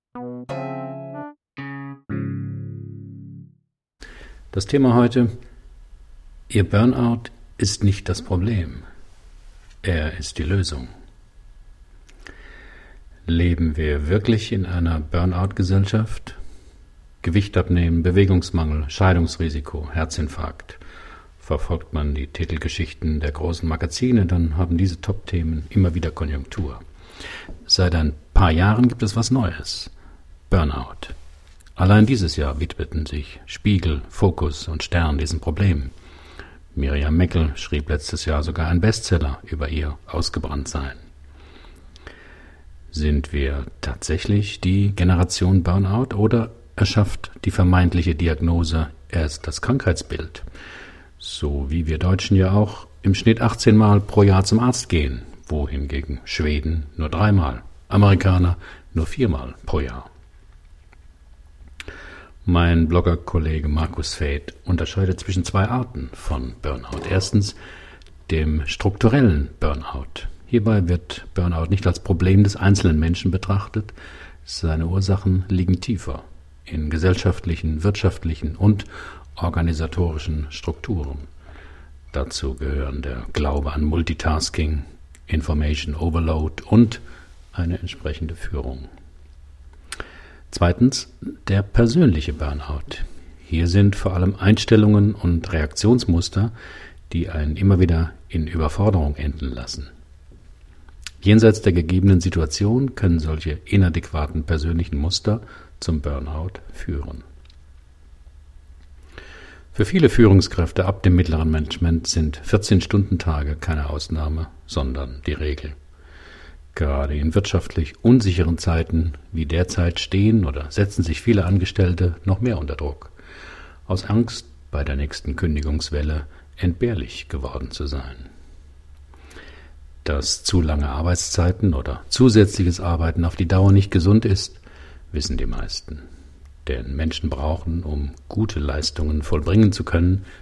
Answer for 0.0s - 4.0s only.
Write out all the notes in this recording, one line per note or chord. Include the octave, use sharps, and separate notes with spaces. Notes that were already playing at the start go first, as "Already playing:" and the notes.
B2 B3
C#3 F3 C4 E5 G#5
D4
C#3
G#2 C#3 F3